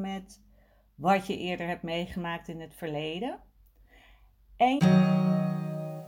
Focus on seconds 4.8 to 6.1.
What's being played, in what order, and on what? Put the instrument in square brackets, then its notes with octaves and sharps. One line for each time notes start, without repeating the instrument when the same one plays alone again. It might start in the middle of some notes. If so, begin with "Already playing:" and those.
[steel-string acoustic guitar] D#3 F#3 D#5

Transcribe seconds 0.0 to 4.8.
met wat je eerder hebt meegemaakt in het verleden. En